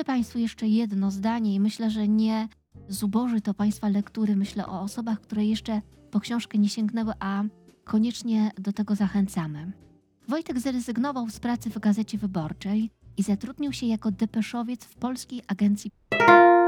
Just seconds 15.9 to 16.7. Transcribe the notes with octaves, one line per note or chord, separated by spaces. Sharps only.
E5
A#4
F4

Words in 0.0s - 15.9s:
Państwu jeszcze jedno zdanie i myślę, że nie zuboży to Państwa lektury. Myślę o osobach, które jeszcze po książkę nie sięgnęły, a koniecznie do tego zachęcamy. Wojtek zrezygnował z pracy w Gazecie Wyborczej i zatrudnił się jako depeszowiec w Polskiej Agencji